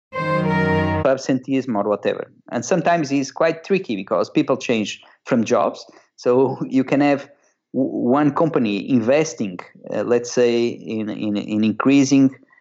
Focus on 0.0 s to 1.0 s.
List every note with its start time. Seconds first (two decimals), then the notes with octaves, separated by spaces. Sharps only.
0.15 F#2 D#3 F#3 C5
0.49 A#4